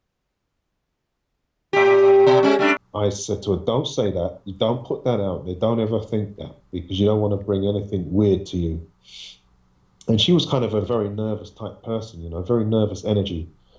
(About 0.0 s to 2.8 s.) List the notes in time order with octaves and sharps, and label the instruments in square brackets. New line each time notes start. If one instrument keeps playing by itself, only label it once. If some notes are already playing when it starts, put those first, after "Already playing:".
[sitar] A2 G4
B2
G#3 C#4
G3 A3 D4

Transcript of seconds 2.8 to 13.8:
I said to her, don't say that. You don't put that out there. Don't ever think that because you don't want to bring anything weird to you and she was kind of a very nervous type person, you know, very nervous energy.